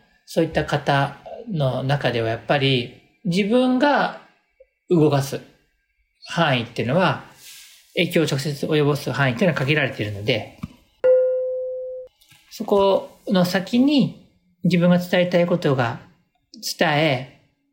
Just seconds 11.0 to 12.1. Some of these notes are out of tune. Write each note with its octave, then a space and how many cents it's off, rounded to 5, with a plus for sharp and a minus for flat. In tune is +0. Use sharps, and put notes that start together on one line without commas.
C5 -40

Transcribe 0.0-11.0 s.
そういった方の中ではやっぱり自分が動かす範囲っていうのは影響を直接及ぼす範囲というのは限られているので、